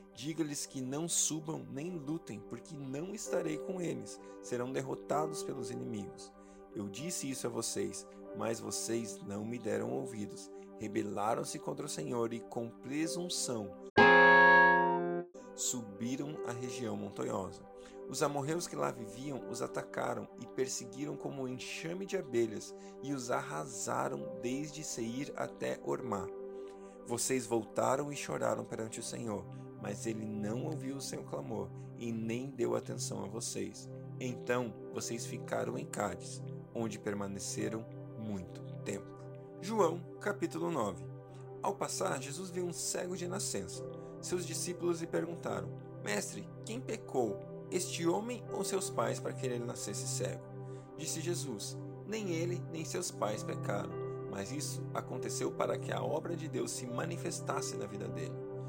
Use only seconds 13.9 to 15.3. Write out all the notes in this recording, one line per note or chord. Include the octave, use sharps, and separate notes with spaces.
F3 C4 G#4 C#5 A#5